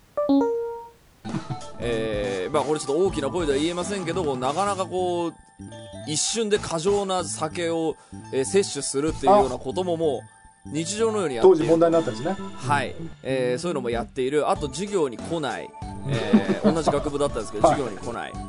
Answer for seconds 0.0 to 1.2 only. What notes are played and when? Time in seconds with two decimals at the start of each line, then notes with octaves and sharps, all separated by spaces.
0.17 D5
0.29 C#4
0.41 A#4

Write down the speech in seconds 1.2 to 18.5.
えー、まあこれちょっと大きな声では言えませんけど、なかなかこう、一瞬で過剰な酒を、えー摂取するっていうようなことももう、日常のようにやって。当時問題になったんですねはい。えー、そういうのもやっている。あと授業に来ない。えー、同じ学部だったんですけど、はい授業に来ない。